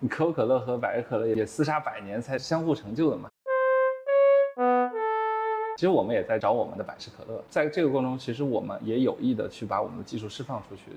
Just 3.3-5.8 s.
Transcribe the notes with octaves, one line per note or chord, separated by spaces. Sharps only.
C5
C#5
B3
A4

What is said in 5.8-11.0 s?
其实我们也在找我们的百事可乐，在这个过程中，其实我们也有意的去把我们的技术释放出去。